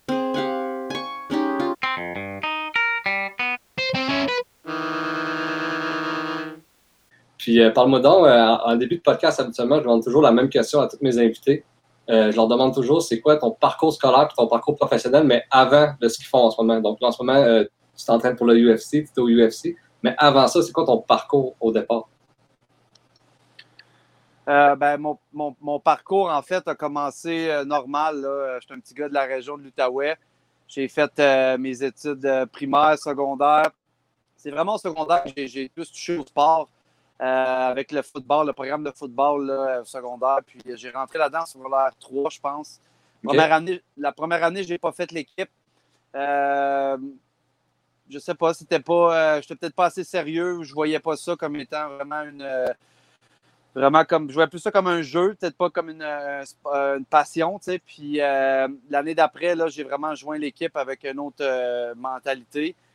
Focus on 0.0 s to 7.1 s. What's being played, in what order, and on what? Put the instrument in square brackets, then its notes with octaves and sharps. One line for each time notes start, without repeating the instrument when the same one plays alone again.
[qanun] C4 G#4
G4 F5 F#5 G#5
G#5 C#6
G#3 C#4 D#4 G4
F4
[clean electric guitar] C4
F2
G2
D#4
A#4
G3
B3
[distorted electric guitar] C5
C4
C#4 E4
B4
[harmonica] D#3 E3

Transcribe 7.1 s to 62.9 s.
Puis, euh, parle-moi donc, en début de podcast, habituellement, je demande toujours la même question à tous mes invités. je leur demande toujours c'est quoi ton parcours scolaire et ton parcours professionnel, mais avant de ce qu'ils font en ce moment? Donc, là, en ce moment, tu t'entraînes pour le UFC, tu es au UFC. Mais avant ça, c'est quoi ton parcours au départ? Euh, ben, mon, mon, mon, parcours, en fait, a commencé euh, normal. Je suis un petit gars de la région de l'Outaouais. J'ai fait euh, mes études primaires, secondaires. C'est vraiment au secondaire que j'ai plus touché au sport avec le football, le programme de football là, secondaire. Puis j'ai rentré là-dedans sur l'air 3, je pense. Première année, la première année, je n'ai pas fait l'équipe je sais pas, c'était pas. Euh, j'étais peut-être pas assez sérieux je voyais pas ça comme étant vraiment une. Euh, vraiment comme. Je voyais plus ça comme un jeu, peut-être pas comme une, euh, passion, tu sais. Puis l'année d'après, là, j'ai vraiment joint l'équipe avec une autre mentalité.